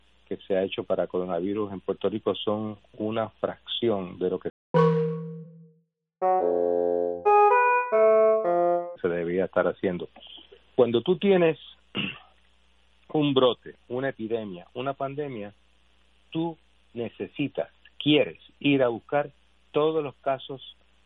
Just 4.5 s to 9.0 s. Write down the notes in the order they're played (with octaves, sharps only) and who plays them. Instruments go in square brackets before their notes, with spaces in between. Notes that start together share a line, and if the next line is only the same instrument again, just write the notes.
[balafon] E3 A#4 C#6
[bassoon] F#3
F2
G#4
B4
A3
F3